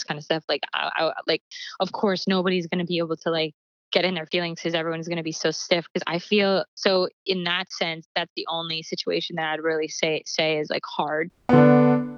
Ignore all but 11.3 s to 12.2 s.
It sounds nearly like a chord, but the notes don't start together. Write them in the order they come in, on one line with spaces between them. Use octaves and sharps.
B3 D3 D4